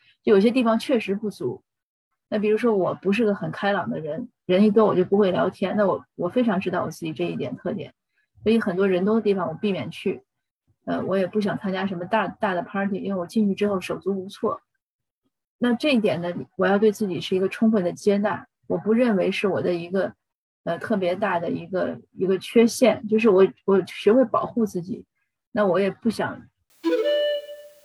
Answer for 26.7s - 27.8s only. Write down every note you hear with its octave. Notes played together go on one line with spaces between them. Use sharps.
E4
B4
A4
D5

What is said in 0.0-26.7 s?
就有些地方确实不足。那比如说我不是个很开朗的人，人一多我就不会聊天。那我我非常知道我自己这一点特点，所以很多人多的地方我避免去。呃，我也不想参加什么大大的 party，因为我进去之后手足无措。那这一点呢，我要对自己是一个充分的接纳，我不认为是我的一个。呃，特别大的一个一个缺陷就是我我学会保护自己，那我也不想